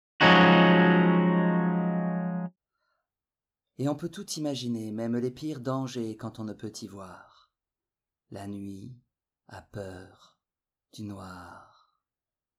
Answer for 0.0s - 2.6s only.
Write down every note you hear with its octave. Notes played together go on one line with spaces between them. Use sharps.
F3 F#3 G#3 C#4 D#4 F#4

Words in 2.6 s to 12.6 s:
Et on peut tout imaginer, même les pires dangers quand on ne peut y voir. La nuit a peur du noir.